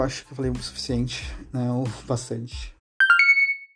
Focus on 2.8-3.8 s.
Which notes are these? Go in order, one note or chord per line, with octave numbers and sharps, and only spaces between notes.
G6
F6
C#7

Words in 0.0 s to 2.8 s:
acho que eu falei o suficiente, né? Ou bastante